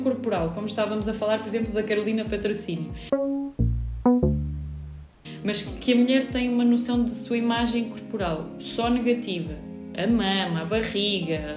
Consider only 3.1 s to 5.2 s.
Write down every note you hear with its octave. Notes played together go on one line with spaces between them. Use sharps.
C#4
A#1
B3
D2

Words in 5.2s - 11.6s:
mas que a mulher tem uma noção de sua imagem corporal só negativa, a mama, a barriga,